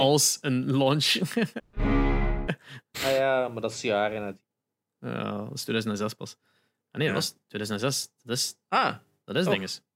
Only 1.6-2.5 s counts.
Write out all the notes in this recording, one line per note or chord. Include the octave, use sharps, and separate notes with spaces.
D1 C#2 G#3